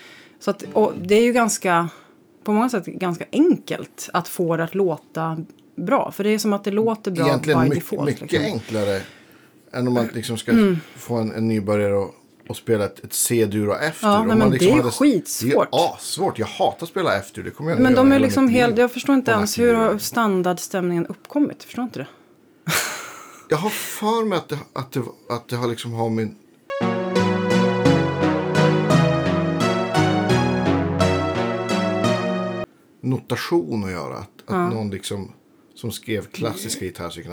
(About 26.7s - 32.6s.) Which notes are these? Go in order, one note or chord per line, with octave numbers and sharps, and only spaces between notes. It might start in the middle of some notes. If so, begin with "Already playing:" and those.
Already playing: C#5
A#2 F#3
G#2 F#3 B4
A#2 F#3 B4
F#2 C#3 E3 B4
F#2 D#3 F#3
G#2 D#3 F#3 B4
E2 C#3 E3 D#5
F#2 E3
A#2 F#3 E5
G#2 D#3 F#3 F#5
E2 B2 F#3 G#5
F#2 C#3 E3
F#2 D#3 F#3 E5
A#2 F#3
G#2 F#3 E5
A#2 F#3 D#5